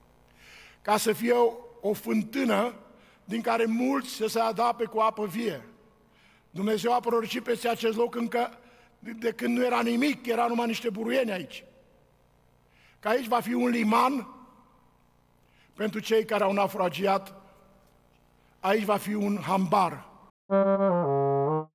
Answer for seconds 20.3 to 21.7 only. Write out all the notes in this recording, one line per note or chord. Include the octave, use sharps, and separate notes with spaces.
G3
G3
G3
F3
C#3
D#3